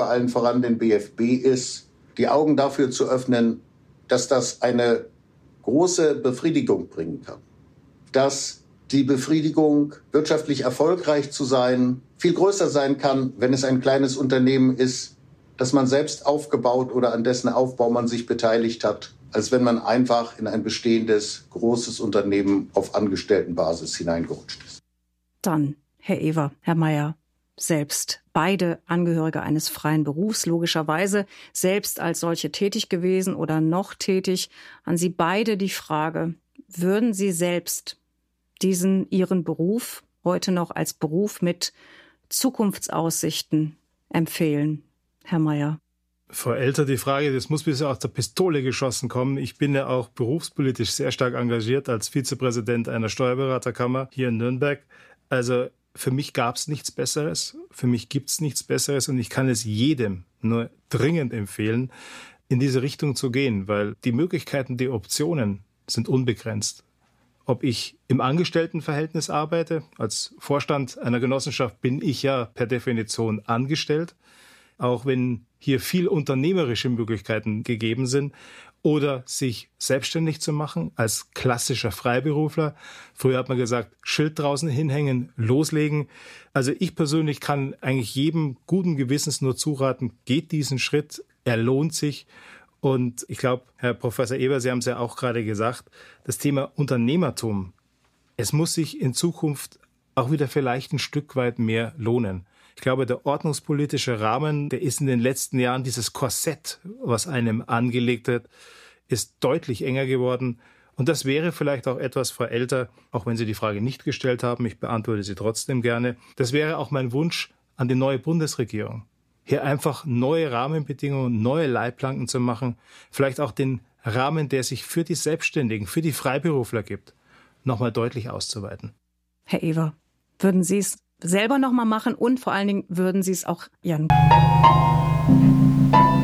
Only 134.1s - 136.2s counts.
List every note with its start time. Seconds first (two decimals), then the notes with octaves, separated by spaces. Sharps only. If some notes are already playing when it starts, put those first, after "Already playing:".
Already playing: E2 C3 D#3 F#5 G#5
134.31 G#5 A#5
134.63 A#5 C6
135.29 C#3 E3 G3 C4
135.93 A5 B5